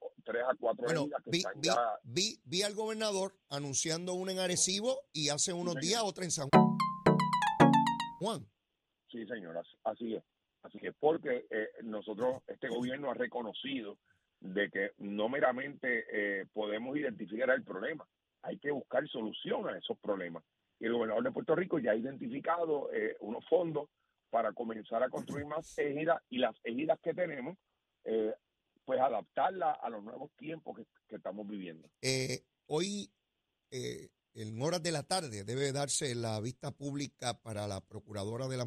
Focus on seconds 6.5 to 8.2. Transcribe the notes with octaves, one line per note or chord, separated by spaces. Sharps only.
D#3 F#3 A3 B5
C6
D#3 F#3 A3 B5
B5
B5
G#5
A5
D3 F3 A#3 C#4 G#5
A5
A#5
A#5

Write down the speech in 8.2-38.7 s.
Juan. Sí, señora, así es. Así es, porque eh, nosotros, este gobierno ha reconocido de que no meramente eh, podemos identificar el problema, hay que buscar solución a esos problemas. El gobernador de Puerto Rico ya ha identificado eh, unos fondos para comenzar a construir más ejidas y las ejidas que tenemos, eh, pues adaptarlas a los nuevos tiempos que, que estamos viviendo. Eh, hoy en horas de la tarde debe darse la vista pública para la Procuradora de las